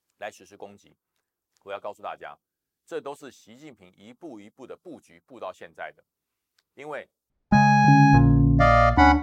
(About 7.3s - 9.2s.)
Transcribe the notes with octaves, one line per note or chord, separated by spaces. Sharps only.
C#3 G#3 G#5
D3 C#4
A#1 A#2
D5 D#5 F5
D2 C#4 D4 F#5 B5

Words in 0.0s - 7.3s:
来实施攻击？我要告诉大家，这都是习近平一步一步的布局布到现在的。因为